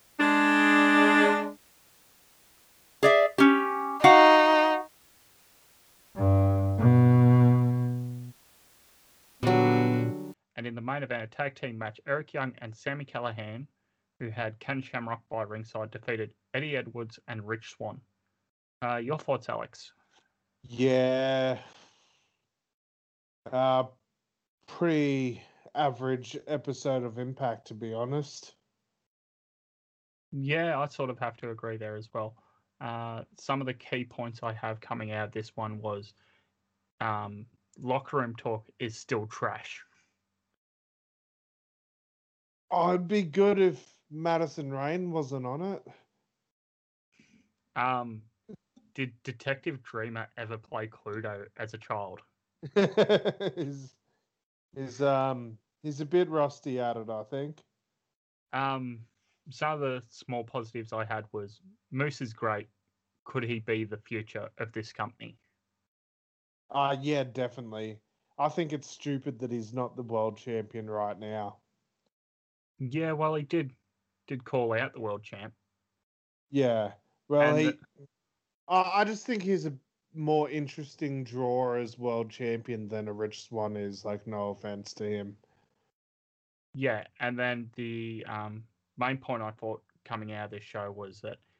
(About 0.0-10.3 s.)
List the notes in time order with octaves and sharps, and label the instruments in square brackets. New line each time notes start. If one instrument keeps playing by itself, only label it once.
[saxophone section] G#3 D4
[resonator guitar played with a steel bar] G#4 D5 E5
C#4 G4
[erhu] D#4 [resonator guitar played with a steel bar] F#4 F5 F#5
[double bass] G2
B2
[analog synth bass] A#2 [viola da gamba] D3 F#4 [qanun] F#3 G3 [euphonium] B3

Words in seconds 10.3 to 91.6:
And in the main event, a tag team match, Eric Young and Sami Callihan, who had Ken Shamrock by ringside, defeated Eddie Edwards and Rich Swann. Uh, your thoughts, Alex? Yeah. Uh, pretty average episode of Impact, to be honest. Yeah, I sort of have to agree there as well. Uh, some of the key points I have coming out of this one was um, locker room talk is still trash. Oh, it'd be good if Madison Rayne wasn't on it. Um, did Detective Dreamer ever play Cluedo as a child? he's, he's um he's a bit rusty at it, I think. Um, some of the small positives I had was Moose is great. Could he be the future of this company? Uh yeah, definitely. I think it's stupid that he's not the world champion right now. Yeah, well, he did did call out the world champ. Yeah. Well, And he. the- I I just think he's a more interesting drawer as world champion than a Rich Swann is. Like, no offense to him. Yeah, and then the um, main point I thought coming out of this show was that